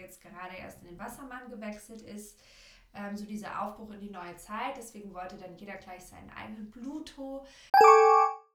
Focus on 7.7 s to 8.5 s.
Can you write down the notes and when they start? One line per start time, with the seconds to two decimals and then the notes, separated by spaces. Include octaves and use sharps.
7.74 G5
7.77 G#5
7.81 A4
7.84 D6
7.88 C#6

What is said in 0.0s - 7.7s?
jetzt gerade erst in den Wassermann gewechselt ist. Ähm, so dieser Aufbruch in die neue Zeit. Deswegen wollte dann jeder gleich seinen eigenen Pluto